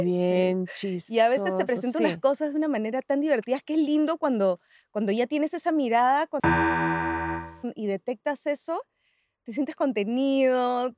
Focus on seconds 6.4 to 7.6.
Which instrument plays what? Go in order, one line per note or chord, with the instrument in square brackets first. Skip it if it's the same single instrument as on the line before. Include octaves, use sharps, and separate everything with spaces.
[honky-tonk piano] E2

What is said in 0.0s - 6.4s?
bien chistoso. Y a veces te presenta unas sí. cosas de una manera tan divertida que es lindo cuando, cuando ya tienes esa mirada